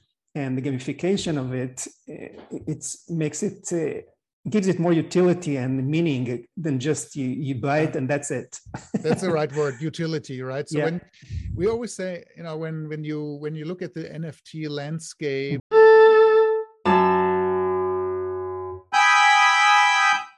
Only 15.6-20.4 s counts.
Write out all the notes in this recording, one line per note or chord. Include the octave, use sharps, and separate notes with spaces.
A4
F#2 A5 E6
G5 G#5 B5 D#6 E6 G6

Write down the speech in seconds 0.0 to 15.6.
and the gamification of it. It makes it uh, gives it more utility and meaning than just you you buy it and that's it that's the right word utility right so yeah. when we always say you know when when you when you look at the nft landscape